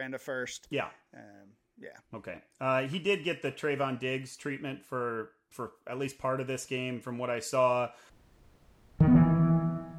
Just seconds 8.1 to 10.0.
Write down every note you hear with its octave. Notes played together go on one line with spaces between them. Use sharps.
D#3
B3
E3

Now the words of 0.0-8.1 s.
and a first. Yeah. Um, yeah. Okay. Uh, he did get the Trevon Diggs treatment for for at least part of this game, from what I saw.